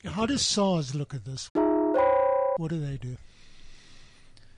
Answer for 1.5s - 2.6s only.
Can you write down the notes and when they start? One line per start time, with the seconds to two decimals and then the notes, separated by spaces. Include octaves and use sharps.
1.55 D#4 F4 G#4 E5 A#5
1.94 C5 C#5 G5 B5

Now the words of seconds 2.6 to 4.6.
What do they do?